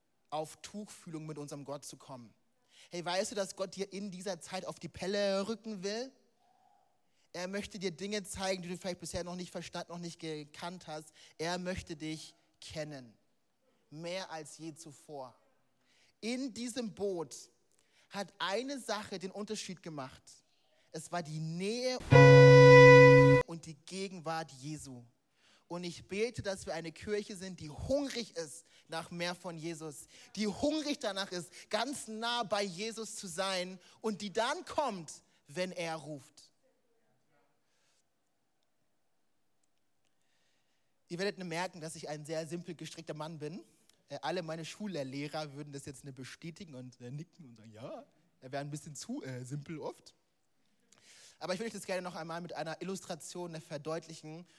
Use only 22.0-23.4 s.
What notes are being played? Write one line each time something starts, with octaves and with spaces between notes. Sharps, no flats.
C#3 B4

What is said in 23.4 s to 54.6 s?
und die Gegenwart Jesu. Und ich bete, dass wir eine Kirche sind, die hungrig ist nach mehr von Jesus, die hungrig danach ist, ganz nah bei Jesus zu sein und die dann kommt, wenn er ruft. Ihr werdet merken, dass ich ein sehr simpel gestrickter Mann bin. Äh, alle meine Schullehrer würden das jetzt bestätigen und äh, nicken und sagen, ja, er wäre ein bisschen zu äh, simpel oft. Aber ich würde euch das gerne noch einmal mit einer Illustration äh, verdeutlichen,